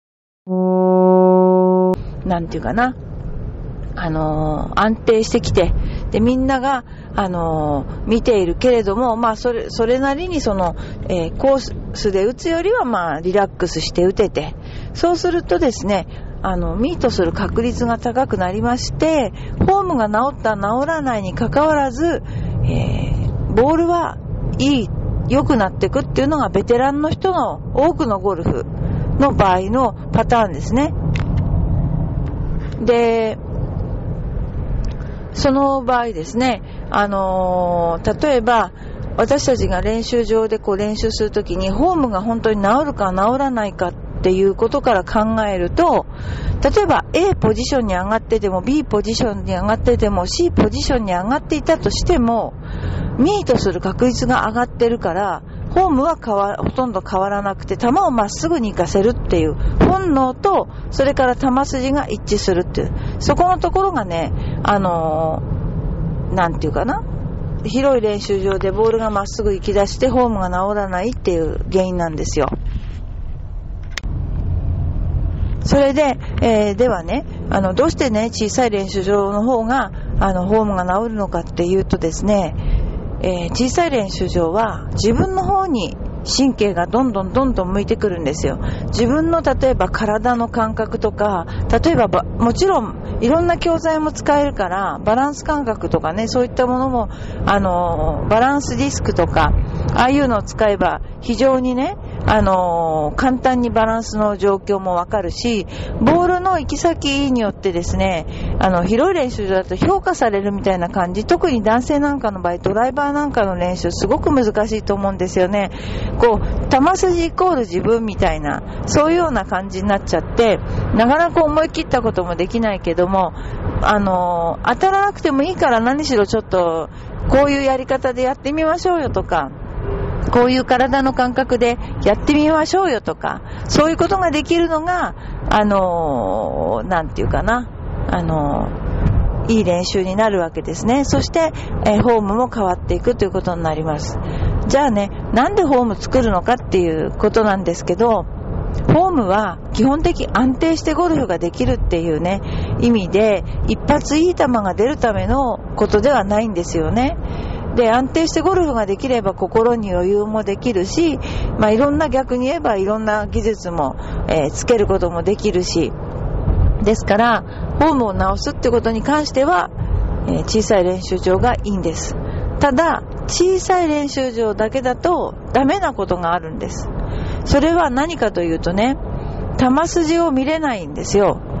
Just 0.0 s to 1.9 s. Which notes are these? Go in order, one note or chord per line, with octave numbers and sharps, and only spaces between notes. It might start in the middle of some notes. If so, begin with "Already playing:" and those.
F#3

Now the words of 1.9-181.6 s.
なんていうかな、あのー、安定してきて、で、みんなが、あのー、見ているけれども、まあ、それ、それなりにその、えー、コースで打つよりは、まあ、リラックスして打てて、そうするとですね、あの、ミートする確率が高くなりまして、フォームが治った治らないにかかわらず、えー、ボールはいい、良くなっていくっていうのがベテランの人の多くのゴルフの場合のパターンですね。で、その場合ですね、あのー、例えば、私たちが練習場でこう練習するときに、フォームが本当に治るか治らないかっていうことから考えると、例えば A ポジションに上がってても B ポジションに上がってても C ポジションに上がっていたとしても、ミートする確率が上がってるから、フォームは変わほとんど変わらなくて、球をまっすぐに行かせるっていう本能と、それから球筋が一致するっていう、そこのところがね、あのー、なんていうかな、広い練習場でボールがまっすぐ行き出してフォームが治らないっていう原因なんですよ。それで、えー、ではね、あの、どうしてね、小さい練習場の方が、あの、フォームが治るのかっていうとですね、えー、小さい練習場は自分の方に神経がどんどんどんどん向いてくるんですよ。自分の例えば体の感覚とか、例えばもちろんいろんな教材も使えるから、バランス感覚とかね、そういったものも、あの、バランスディスクとか、ああいうのを使えば非常にね、あの簡単にバランスの状況もわかるし、ボールの行き先によってですね、あの、広い練習場だと評価されるみたいな感じ、特に男性なんかの場合、ドライバーなんかの練習すごく難しいと思うんですよね。こう、球筋イコール自分みたいな、そういうような感じになっちゃって、なかなか思い切ったこともできないけども、あの、当たらなくてもいいから何しろちょっと、こういうやり方でやってみましょうよとか、こういう体の感覚でやってみましょうよとか、そういうことができるのが、あのなんていうかな、あのいい練習になるわけですね。そして、えー、フォームも変わっていくということになります。じゃあね、なんでフォーム作るのかっていうことなんですけど、フォームは基本的安定してゴルフができるっていうね、意味で、一発いい球が出るためのことではないんですよね。で、安定してゴルフができれば心に余裕もできるし、まあいろんな逆に言えばいろんな技術も、えー、つけることもできるし、ですから、フォームを直すってことに関しては、えー、小さい練習場がいいんです。ただ、小さい練習場だけだとダメなことがあるんです。それは何かというとね、球筋を見れないんですよ。